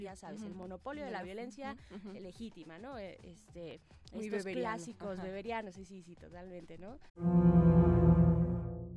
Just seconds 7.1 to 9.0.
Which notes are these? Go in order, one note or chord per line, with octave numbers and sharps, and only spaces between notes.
A#1 E2 B2 E3 F3